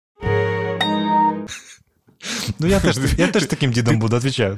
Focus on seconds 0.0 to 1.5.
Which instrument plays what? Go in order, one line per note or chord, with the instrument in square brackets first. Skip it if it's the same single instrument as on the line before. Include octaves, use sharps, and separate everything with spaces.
[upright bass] G#2 F3 [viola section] G#4 C#5 F#5 [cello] A#4
[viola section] E3 D#4 A#4 [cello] G#3 [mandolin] A#5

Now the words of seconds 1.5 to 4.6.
Ну, я теж я теж таким дідом буду, відповідаю.